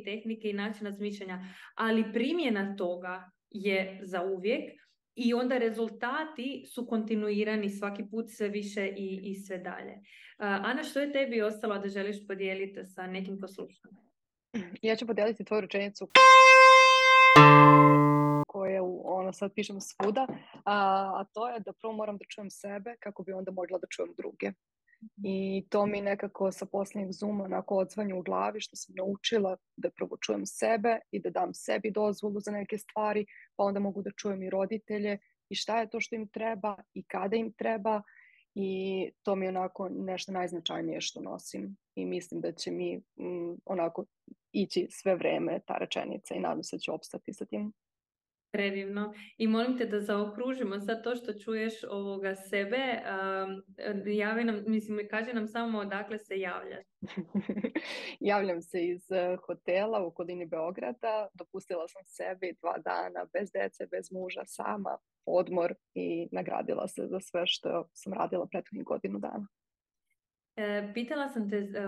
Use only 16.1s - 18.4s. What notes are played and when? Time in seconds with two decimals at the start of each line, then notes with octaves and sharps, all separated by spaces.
16.17 C5
17.36 D3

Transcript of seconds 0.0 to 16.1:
tehnike i način razmišljanja. Ali primjena toga je za uvijek i onda rezultati su kontinuirani svaki put sve više i, i sve dalje. Uh, Ana, što je tebi ostalo da želiš podijeliti sa nekim poslušanjem? Ja ću podijeliti tvoju rečenicu